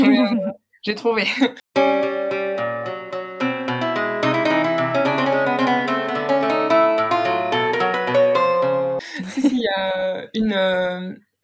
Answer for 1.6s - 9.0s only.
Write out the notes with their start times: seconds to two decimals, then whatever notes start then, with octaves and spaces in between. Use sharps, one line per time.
1.76 G3 C#4
2.03 G3
2.31 G3
2.58 A#2
2.86 F#3
3.12 F#3
3.40 B2 C4
3.68 B2
3.81 E4
3.96 G#3
4.23 C3 D#4
4.34 E4
4.45 E3 D#4
4.64 E4
4.78 C3
4.94 C#4
5.05 C#3 D4
5.18 C4
5.26 C#4
5.32 G#3
5.46 B3
5.59 C#3 C4
5.67 B3
5.87 A3 C4
6.08 B3
6.15 D3
6.29 C#4
6.43 A3
6.50 D#4
6.70 A3 E4
6.98 A2
7.11 F4
7.25 F#3
7.52 B2 A4
7.73 A#4
7.80 F#3
7.94 B4
8.07 B2
8.14 C#5
8.35 F3 C5
8.62 C#3